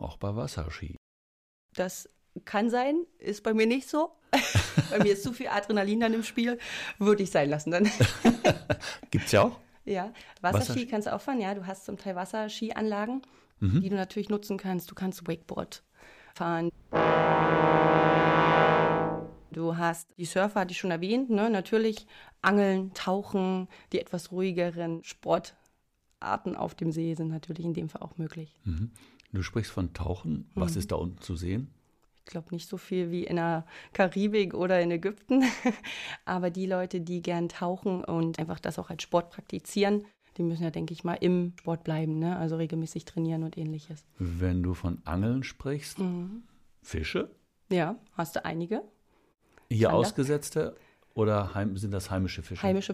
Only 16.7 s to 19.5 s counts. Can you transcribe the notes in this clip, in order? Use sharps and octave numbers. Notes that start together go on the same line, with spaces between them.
A1 D#2 D#3 E3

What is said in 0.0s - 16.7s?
auch bei Wasserski. Das kann sein, ist bei mir nicht so. bei mir ist zu viel Adrenalin dann im Spiel, würde ich sein lassen dann. Gibt's ja auch? Ja, Wasserski, Wasserski kannst du auch fahren, ja. Du hast zum Teil Wasserskianlagen, mhm. die du natürlich nutzen kannst. Du kannst Wakeboard fahren.